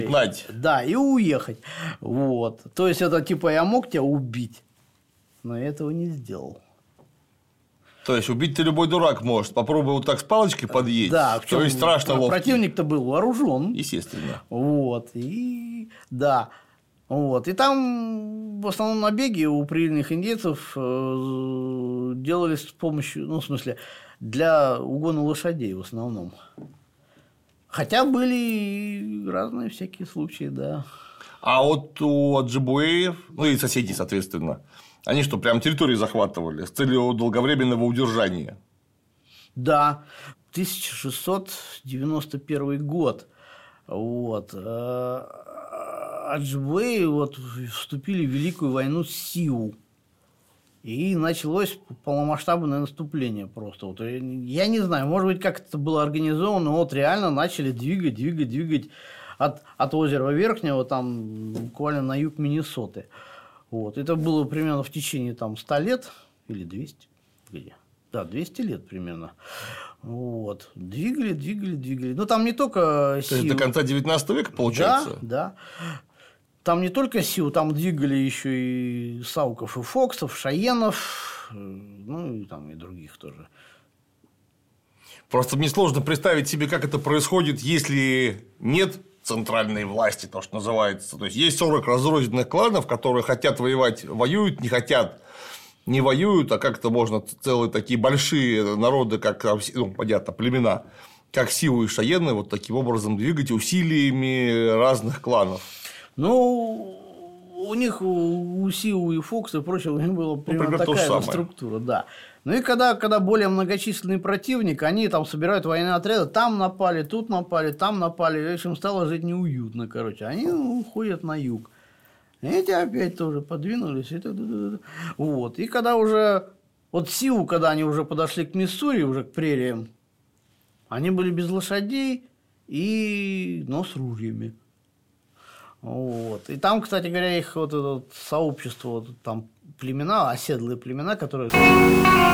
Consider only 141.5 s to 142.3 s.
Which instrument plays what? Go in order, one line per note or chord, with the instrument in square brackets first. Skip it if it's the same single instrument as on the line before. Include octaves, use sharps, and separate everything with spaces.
[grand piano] D#2 C#3 F#3 A#3 [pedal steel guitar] F#4
[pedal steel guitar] F#4
F4